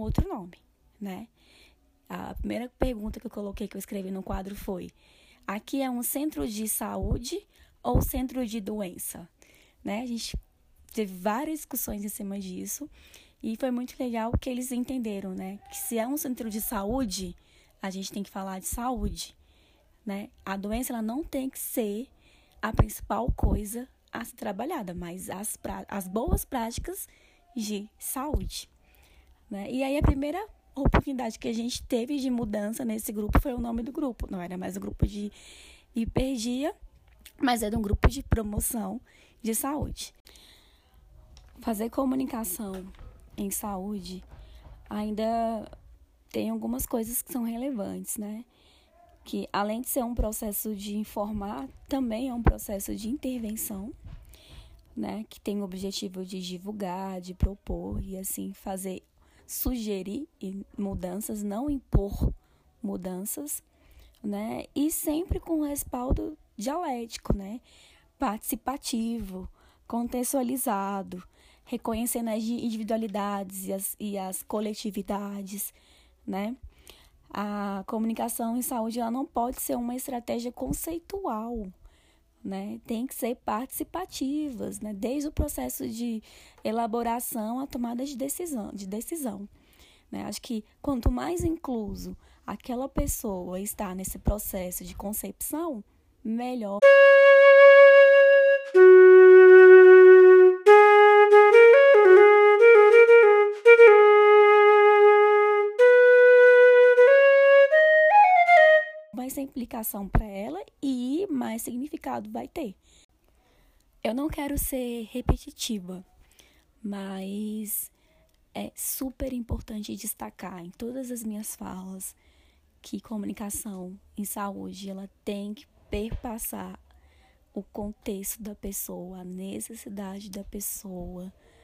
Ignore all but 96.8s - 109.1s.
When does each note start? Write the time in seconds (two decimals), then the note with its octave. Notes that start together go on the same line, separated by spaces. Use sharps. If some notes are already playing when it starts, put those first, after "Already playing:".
96.82 C#5
98.74 F#4
100.66 G#4
101.31 G#4
101.52 A#4
101.74 C#5
101.94 G#4
102.05 F#4
102.17 G#4
102.60 A#4
102.75 G#4
102.92 A#4
103.07 A#4
103.23 G#4
103.65 A#4
103.78 A#4
103.87 G#4
105.79 B4
106.97 B4
107.07 C#5
107.71 D#5
108.11 G#5
108.24 F#5
108.36 F5
108.46 F5
108.57 D#5